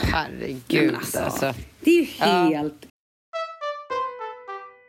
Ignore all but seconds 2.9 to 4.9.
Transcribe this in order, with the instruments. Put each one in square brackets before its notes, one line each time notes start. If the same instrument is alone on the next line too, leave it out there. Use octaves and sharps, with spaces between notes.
[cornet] E5
D5
[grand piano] B4 [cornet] C5
[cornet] A4
G4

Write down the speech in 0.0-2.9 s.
Herregud, men alltså. Det är ju Ja. helt,